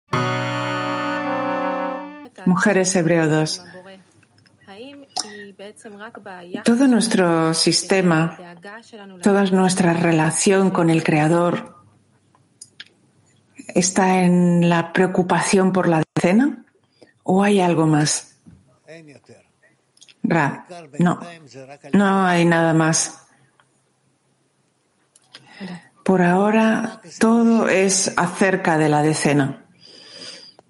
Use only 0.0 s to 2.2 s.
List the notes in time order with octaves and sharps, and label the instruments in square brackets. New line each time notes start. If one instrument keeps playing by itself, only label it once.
[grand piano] B2 [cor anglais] F#3 [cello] D4 [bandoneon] D#5 F6 F#6
[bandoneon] C4